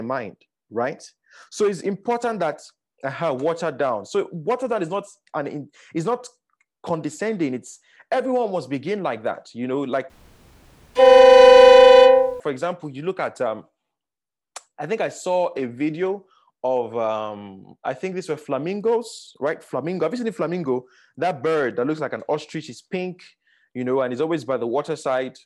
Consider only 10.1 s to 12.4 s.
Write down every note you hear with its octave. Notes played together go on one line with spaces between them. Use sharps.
C4 B4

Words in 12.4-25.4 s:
for example, you look at um, I think I saw a video of um, I think these were flamingos, right? Flamingo. Have you seen a flamingo? That bird that looks like an ostrich is pink, you know, and is always by the waterside,